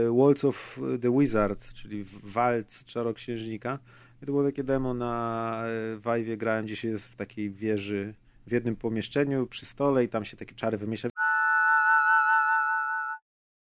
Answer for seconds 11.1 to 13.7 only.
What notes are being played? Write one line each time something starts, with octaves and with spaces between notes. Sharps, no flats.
A5 E6 F#6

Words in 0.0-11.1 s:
Waltz of the Wizard, czyli walc czarnoksiężnika. I to było takie demo na Vive, grałem, gdzie się jest w takiej wieży w jednym pomieszczeniu przy stole i tam się takie czary wymyśla.